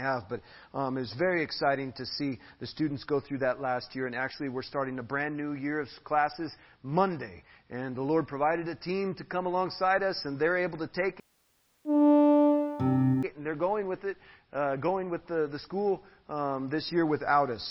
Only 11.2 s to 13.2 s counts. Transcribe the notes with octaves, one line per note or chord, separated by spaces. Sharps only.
D4
C3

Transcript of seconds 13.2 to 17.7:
it, and they're going with it, uh, going with the, the school um, this year without us.